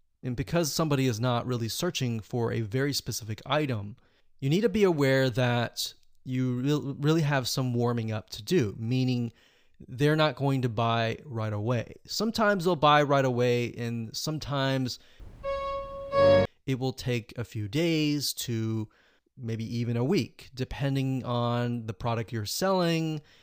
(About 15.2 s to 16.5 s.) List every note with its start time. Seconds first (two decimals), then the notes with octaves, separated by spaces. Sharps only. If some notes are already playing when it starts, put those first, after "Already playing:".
15.45 C#5
16.13 G2 D3 F#3 A#3 C#5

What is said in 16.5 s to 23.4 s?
it will take a few days to maybe even a week, depending on the product you're selling